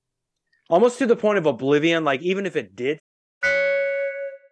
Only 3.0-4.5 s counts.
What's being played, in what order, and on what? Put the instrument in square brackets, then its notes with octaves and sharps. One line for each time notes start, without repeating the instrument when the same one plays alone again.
[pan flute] C#5 [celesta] F#6 B6 C#7